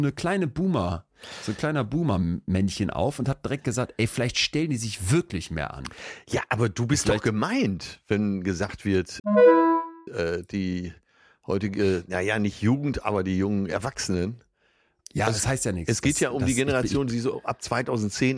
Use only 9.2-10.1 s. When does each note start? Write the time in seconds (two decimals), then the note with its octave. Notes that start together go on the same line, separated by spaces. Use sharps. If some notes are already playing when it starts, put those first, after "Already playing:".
9.26 G#3
9.36 B4
9.47 E4